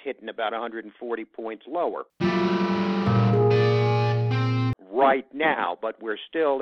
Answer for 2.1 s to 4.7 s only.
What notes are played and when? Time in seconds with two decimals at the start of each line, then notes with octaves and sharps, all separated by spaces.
2.21 F#3 G3 A3 A#3 F4
3.06 A#2 A#3
3.33 G#4
3.51 D5 G#5
4.31 C4